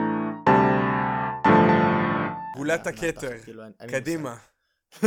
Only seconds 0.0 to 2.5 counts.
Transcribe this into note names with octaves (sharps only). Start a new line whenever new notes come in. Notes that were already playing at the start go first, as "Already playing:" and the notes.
Already playing: A2 E3 A3 D4 A#5
D2 C3 G3 A5
A1 G2 D3 F3 A3 A5
A5